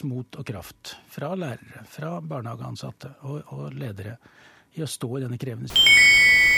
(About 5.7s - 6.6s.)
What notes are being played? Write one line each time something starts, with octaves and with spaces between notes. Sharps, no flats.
G7
C#7
B6